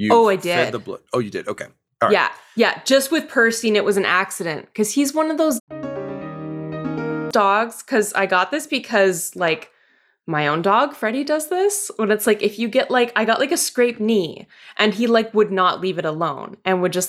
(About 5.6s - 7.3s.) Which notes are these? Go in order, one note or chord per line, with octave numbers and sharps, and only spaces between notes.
C#3 D#4 D#5
C#4 C#5
G3 G4
G3 G4
D#3 D#4 D#5
D#4 D#5
C#4 C#5
A#3 A#4
D#4